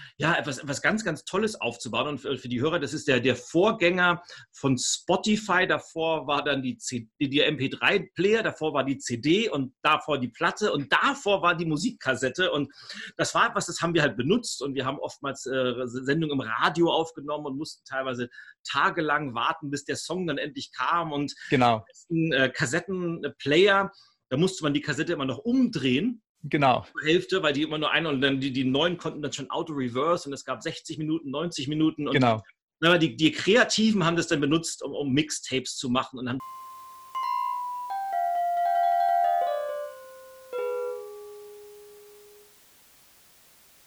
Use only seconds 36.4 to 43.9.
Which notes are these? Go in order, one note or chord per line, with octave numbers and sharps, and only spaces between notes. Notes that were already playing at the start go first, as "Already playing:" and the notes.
Already playing: C6
C6
B5
G5
F5
F5
F5
G5
F5
G5
F5
G5
F5
D#5
C5
D5
C5
B4
G#4